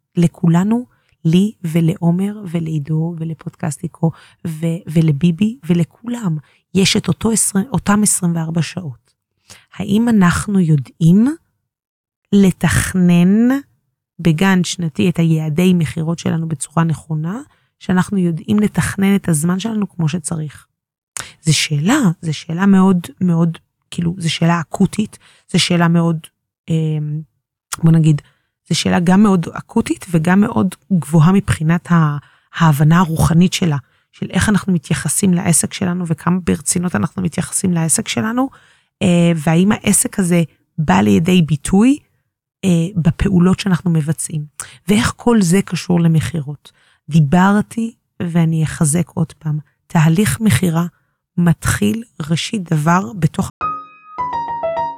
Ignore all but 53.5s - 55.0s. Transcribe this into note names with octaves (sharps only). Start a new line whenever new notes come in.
D#6
B5
A#5
A#5
E5
A#5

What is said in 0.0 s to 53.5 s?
לכולנו, לי ולעומר ולעידו ולפודקאסטיקו ו... ולביבי ולכולם, יש את אותו 20, אותם 24 שעות. האם אנחנו יודעים לתכנן בגן שנתי את היעדי מכירות שלנו בצורה נכונה, שאנחנו יודעים לתכנן את הזמן שלנו כמו שצריך. זו שאלה, זו שאלה מאוד מאוד, כאילו, זו שאלה אקוטית, זו שאלה מאוד, אה, בוא נגיד, זו שאלה גם מאוד אקוטית וגם מאוד גבוהה מבחינת ההבנה הרוחנית שלה, של איך אנחנו מתייחסים לעסק שלנו וכמה ברצינות אנחנו מתייחסים לעסק שלנו, אה, והאם העסק הזה בא לידי ביטוי אה, בפעולות שאנחנו מבצעים. ואיך כל זה קשור למכירות. דיברתי, ואני אחזק עוד פעם, תהליך מכירה מתחיל ראשית דבר בתוך